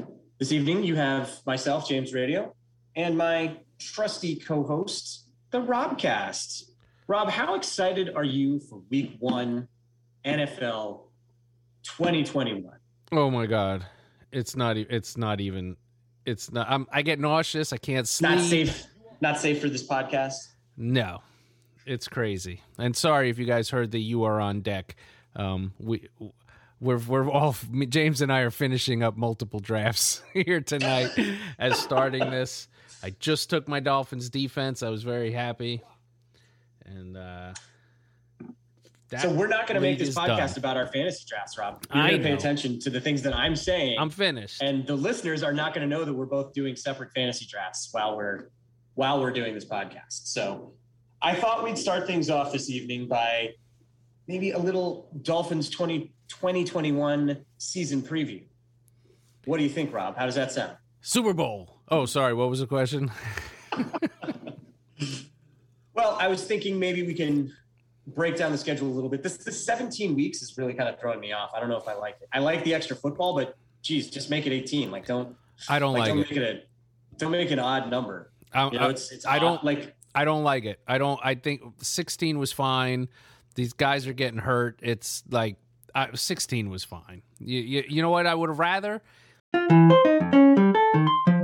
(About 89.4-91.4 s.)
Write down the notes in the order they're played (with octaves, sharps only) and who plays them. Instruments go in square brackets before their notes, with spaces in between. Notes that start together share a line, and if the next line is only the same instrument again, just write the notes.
[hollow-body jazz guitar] F4
E3
C5
D#4
F2
C#4
G3
A4
D#3
C6
F3